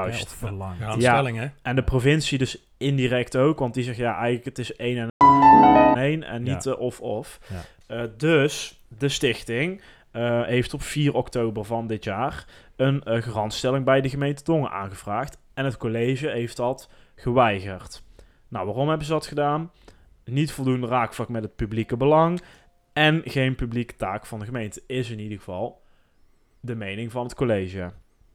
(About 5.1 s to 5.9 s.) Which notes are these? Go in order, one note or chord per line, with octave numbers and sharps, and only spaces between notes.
C#3 B5
A5
G#3 B3 D#4
F#5
D#5